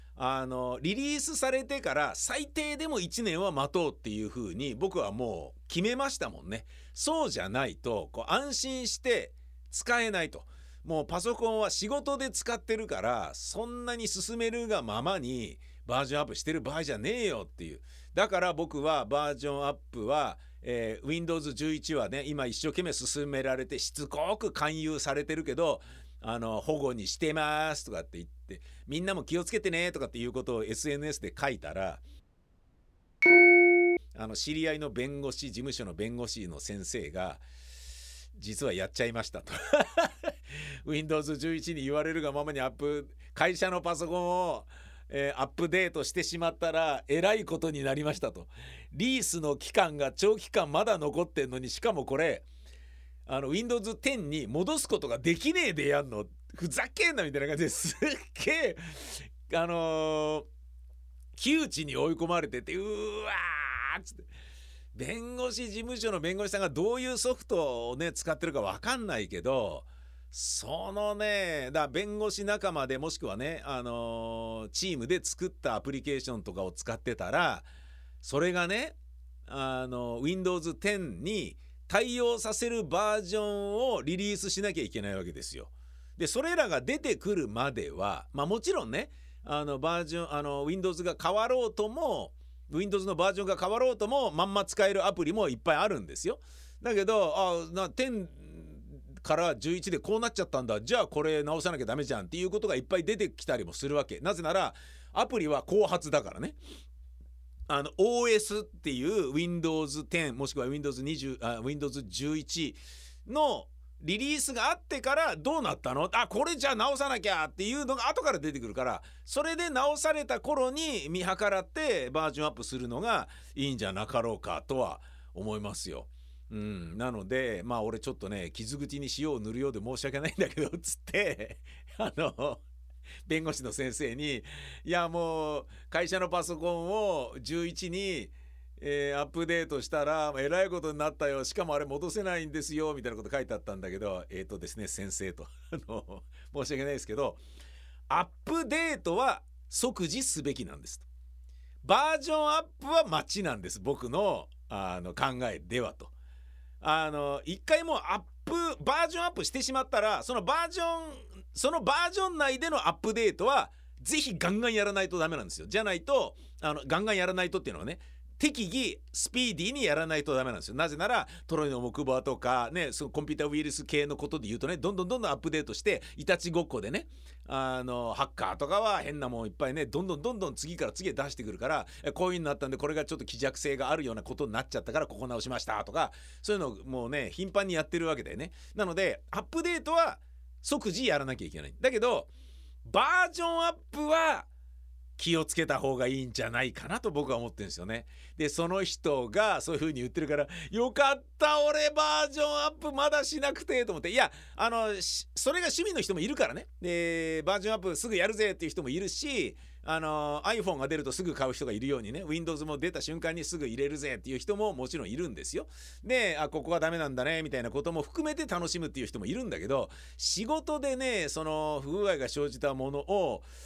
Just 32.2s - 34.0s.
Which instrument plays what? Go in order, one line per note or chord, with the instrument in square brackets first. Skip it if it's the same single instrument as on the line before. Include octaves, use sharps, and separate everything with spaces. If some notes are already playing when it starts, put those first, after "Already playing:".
[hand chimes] F4 C#7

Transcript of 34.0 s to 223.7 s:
あの知り合いの弁護士事務所の弁護士の先生が実はやっちゃいましたと。Windows11 に言われるがままにアップ会社のパソコンを、えー、アップデートしてしまったらえらいことになりましたと。リースの期間が長期間まだ残ってんのにしかもこれ あの Windows 10に戻すことができねえでやんの。ふざけんなみたいな感じですっげえあのー、窮地に追い込まれててうわーっつって弁護士事務所の弁護士さんがどういうソフトをね使ってるか分かんないけどそのねだ弁護士仲間でもしくはね、あのー、チームで作ったアプリケーションとかを使ってたらそれがね あの Windows 10に対応させるバージョンをリリースしなきゃいけないわけですよ。でそれらが出てくるまではまあもちろんね あのバージョンあの Windows が変わろうとも Windows のバージョンが変わろうともまんま使えるアプリもいっぱいあるんですよ。だけどあな10 から11でこうなっちゃったんだ。じゃあこれ直さなきゃダメじゃんっていうことがいっぱい出てきたりもするわけ。なぜならアプリは後発だからね。あの OS っていう Windows 10もしくは Windows20 あ Windows 11 のリリースがあってからどうなったの？あこれじゃ直さなきゃっていうのが後から出てくるからそれで直された頃に見計らってバージョンアップするのがいいんじゃなかろうかとは思いますよ。うん、なのでまあ俺ちょっとね傷口に塩を塗るようで申し訳ないんだけどっつってあの弁護士の先生に いやもう会社のパソコンを11に えー、アップデートしたらえらいことになったよ。しかもあれ戻せないんですよ。みたいなこと書いてあったんだけどえっ、ー、とですね先生と。あの申し訳ないですけどアップデートは即時すべきなんですと。バージョンアップは待ちなんです。僕のあの考えではと。あの一回もアップバージョンアップしてしまったらそのバージョンそのバージョン内でのアップデートはぜひガンガンやらないとダメなんですよ。じゃないとあのガンガンやらないとっていうのはね適宜スピーディーにやらないとダメなんですよ。なぜならトロイの木馬とかねそのコンピュータウイルス系のことで言うとねどんどんどんどんアップデートしていたちごっこでねあのハッカーとかは変なもんいっぱいねどんどんどんどん次から次へ出してくるからこういうのになったんでこれがちょっと希弱性があるようなことになっちゃったからここ直しましたとかそういうのもうね頻繁にやってるわけだよね。なのでアップデートは即時やらなきゃいけない。だけどバージョンアップは気をつけた方がいいんじゃないかなと僕は思ってるんですよね。でその人がそういう風に言ってるからよかった俺バージョンアップまだしなくてと思っていやあのそれが趣味の人もいるからねでバージョンアップすぐやるぜっていう人もいるし あの iPhone が出るとすぐ買う人がいるようにね Windows も出た瞬間にすぐ入れるぜっていう人ももちろんいるんですよ。であここはダメなんだねみたいなことも含めて楽しむっていう人もいるんだけど仕事でねその不具合が生じたものを